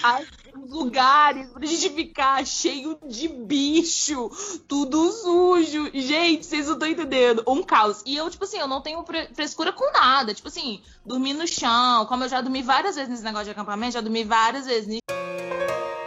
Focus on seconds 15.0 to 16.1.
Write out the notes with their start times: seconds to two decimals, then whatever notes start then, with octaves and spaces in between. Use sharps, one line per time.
15.08 F3 C#5
15.38 A#3
15.51 C5
15.60 C#5
15.68 A#3 D#5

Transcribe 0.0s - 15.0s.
Os lugares pra gente ficar cheio de bicho, tudo sujo. Gente, vocês não estão entendendo. Um caos. E eu, tipo assim, eu não tenho fre- frescura com nada. Tipo assim, dormir no chão. Como eu já dormi várias vezes nesse negócio de acampamento, já dormi várias vezes no